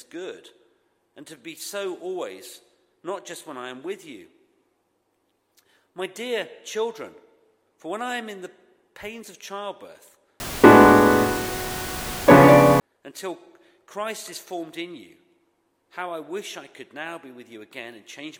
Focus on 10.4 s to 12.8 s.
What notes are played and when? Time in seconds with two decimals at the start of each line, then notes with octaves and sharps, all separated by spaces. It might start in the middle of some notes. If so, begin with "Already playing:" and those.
10.64 A2 G#3 B3 D4 F#4
12.28 C#3 F3 B3 D4 C#5
12.48 D5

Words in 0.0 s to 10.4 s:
good, and to be so always, not just when I am with you. My dear children, for when I am in the pains of childbirth,